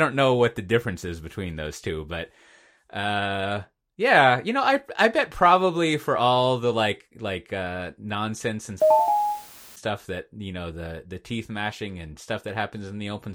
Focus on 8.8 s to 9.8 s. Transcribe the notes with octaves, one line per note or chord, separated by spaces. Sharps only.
D#5
A5
F5
G#5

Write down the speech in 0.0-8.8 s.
don't know what the difference is between those two, but uh yeah, you know, I I bet probably for all the like like uh nonsense and